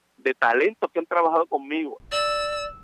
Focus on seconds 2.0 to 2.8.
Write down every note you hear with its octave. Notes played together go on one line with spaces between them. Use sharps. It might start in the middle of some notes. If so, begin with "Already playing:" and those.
D5 E6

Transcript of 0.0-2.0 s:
de talentos que han trabajado conmigo.